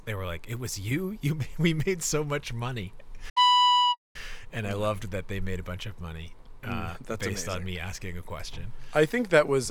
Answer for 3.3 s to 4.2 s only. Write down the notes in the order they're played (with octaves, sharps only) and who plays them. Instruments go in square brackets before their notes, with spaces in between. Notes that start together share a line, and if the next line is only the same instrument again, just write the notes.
[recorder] B5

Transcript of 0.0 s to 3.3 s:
They were like, "It was you. You, ma- we made so much money."